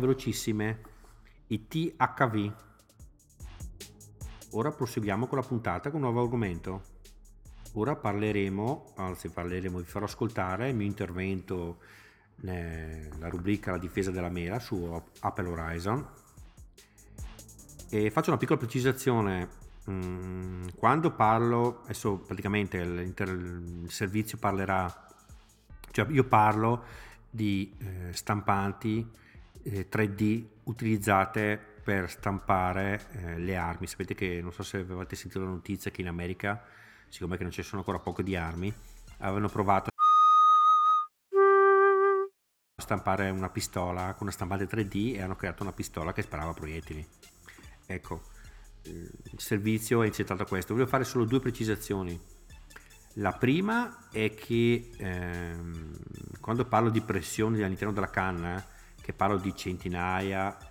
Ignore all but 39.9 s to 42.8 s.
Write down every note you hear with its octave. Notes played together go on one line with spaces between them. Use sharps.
D#6
G4